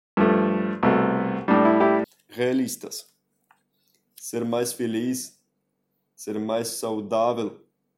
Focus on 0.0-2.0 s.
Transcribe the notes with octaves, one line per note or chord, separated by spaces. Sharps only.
G2 F3 A3
C2 B2 A3
A2 G3 D4
E4
E4 G4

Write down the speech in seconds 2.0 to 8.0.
realistas. Ser mais feliz, ser mais saudável,